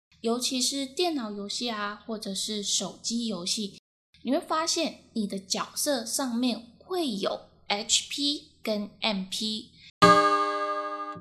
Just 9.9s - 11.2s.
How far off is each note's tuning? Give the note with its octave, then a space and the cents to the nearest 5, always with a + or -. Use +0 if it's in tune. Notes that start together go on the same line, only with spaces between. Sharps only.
D4 +45 G#4 -40 C#5 -30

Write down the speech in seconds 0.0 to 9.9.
尤其是电脑游戏啊，或者是手机游戏。你会发现，你的角色上面会有 HP 跟 MP。